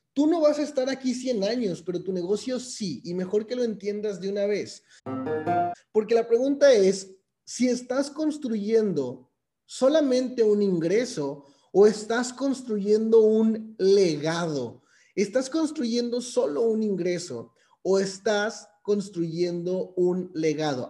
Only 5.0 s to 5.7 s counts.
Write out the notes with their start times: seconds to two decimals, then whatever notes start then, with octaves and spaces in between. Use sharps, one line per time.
5.06 C3
5.26 D#3
5.47 F3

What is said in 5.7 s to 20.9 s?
Porque la pregunta es, si estás construyendo solamente un ingreso o estás construyendo un legado. ¿Estás construyendo solo un ingreso o estás construyendo un legado?